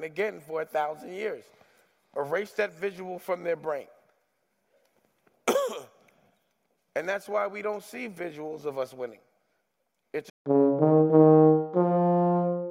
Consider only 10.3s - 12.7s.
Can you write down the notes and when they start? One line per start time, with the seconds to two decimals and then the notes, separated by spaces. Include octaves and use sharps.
10.48 C#3
10.80 D#3
11.11 D#3
11.75 F3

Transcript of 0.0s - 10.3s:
again for a thousand years. Erase that visual from their brain. And that's why we don't see visuals of us winning. It's